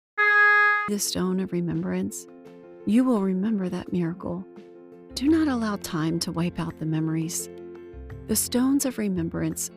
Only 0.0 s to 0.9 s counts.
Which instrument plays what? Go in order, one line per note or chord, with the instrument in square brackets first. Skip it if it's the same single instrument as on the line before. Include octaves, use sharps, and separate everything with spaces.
[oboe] G#4